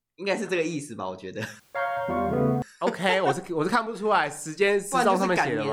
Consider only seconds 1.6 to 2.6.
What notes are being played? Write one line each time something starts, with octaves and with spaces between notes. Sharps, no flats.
C#5 F5 A#5 C#6 G6
E2 G3 F4 F5 C#6
C#3 A3 B3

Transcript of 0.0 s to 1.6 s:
应该是这个意思吧？我觉得。